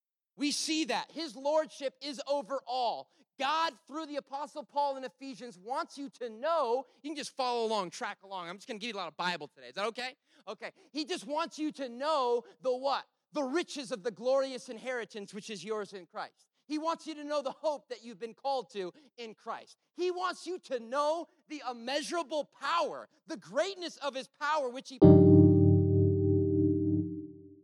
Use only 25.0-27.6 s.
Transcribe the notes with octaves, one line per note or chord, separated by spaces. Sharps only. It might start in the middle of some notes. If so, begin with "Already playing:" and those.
G2 C#3 F3 D4 D#4 G4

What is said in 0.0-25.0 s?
We see that. His lordship is over all. God, through the Apostle Paul in Ephesians, wants you to know. You can just follow along, track along. I'm just going to give you a lot of Bible today. Is that okay? Okay. He just wants you to know the what? The riches of the glorious inheritance which is yours in Christ. He wants you to know the hope that you've been called to in Christ. He wants you to know the immeasurable power, the greatness of His power, which He